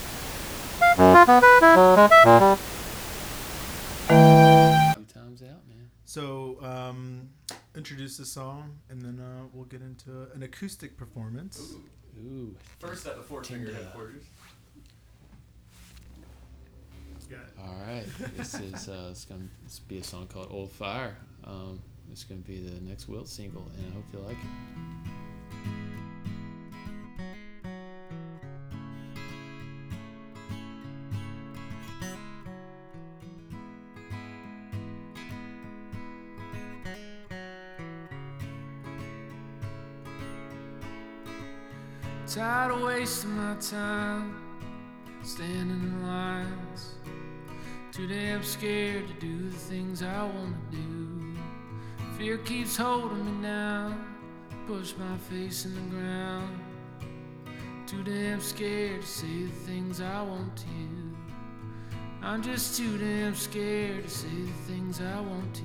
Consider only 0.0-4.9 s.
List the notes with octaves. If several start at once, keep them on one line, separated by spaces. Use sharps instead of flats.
F5
F#2
F4
B3
B4
E4
F#3
G#3
E5
A#2
G3
D#3 E3 A3 G5